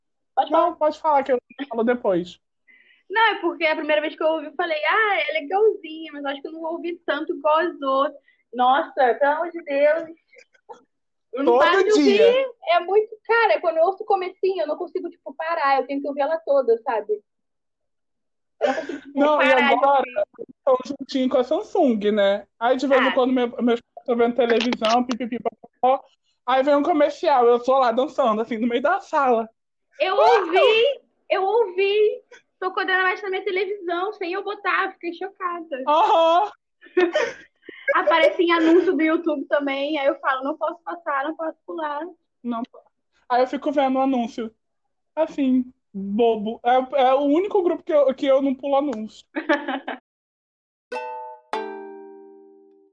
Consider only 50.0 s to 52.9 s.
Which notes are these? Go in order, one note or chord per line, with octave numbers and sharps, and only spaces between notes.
B4 D#5 A5
A3 D#4 G4